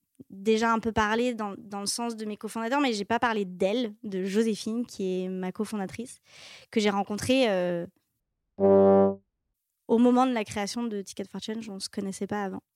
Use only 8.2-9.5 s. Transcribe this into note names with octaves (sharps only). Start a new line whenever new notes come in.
G2 G3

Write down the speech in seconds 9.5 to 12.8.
au moment de la création de Ticket for Change. On se connaissait pas avant.